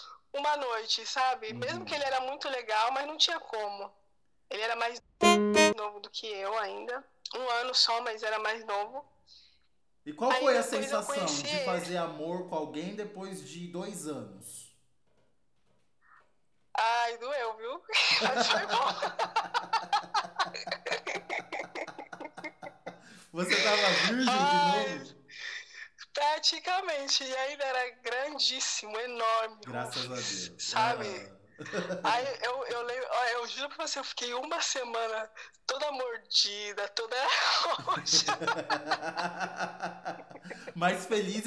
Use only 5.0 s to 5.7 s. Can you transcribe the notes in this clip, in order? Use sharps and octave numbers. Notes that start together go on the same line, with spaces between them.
G#3 F4
G#3 D#4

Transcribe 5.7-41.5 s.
novo do que eu ainda. Um ano só, mas era mais novo. E qual Aí foi a sensação de fazer amor com alguém depois de dois anos? Ai, doeu, viu? Mas foi bom. Você tava virgem Ai. de novo? Praticamente. E ainda era grandíssimo, enorme. Graças a Deus. Sabe? Ah. Aí eu, eu lembro, ó, eu juro pra você, eu fiquei uma semana toda mordida, toda roxa, Mas feliz